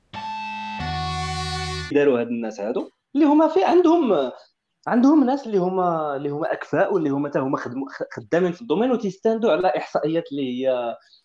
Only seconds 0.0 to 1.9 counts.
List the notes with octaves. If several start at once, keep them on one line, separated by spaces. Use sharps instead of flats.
G#2 A5
E2 D#3 B3 D4 F#4